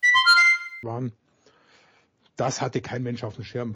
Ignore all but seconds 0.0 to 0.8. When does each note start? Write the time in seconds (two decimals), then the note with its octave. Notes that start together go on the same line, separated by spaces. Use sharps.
0.03 B6
0.14 C6
0.25 F6
0.37 C7